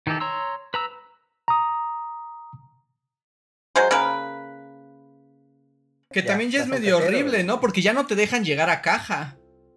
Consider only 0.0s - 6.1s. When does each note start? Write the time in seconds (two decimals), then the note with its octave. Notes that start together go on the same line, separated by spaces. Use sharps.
0.07 D#3 E3 D#4 G4 A4
0.20 C#5 A#5 C6 E6
0.74 B4 A#5 E6
1.48 A#5 D#6
3.76 F#3 G#3 C5
3.91 C#3 A#3 A#4 B4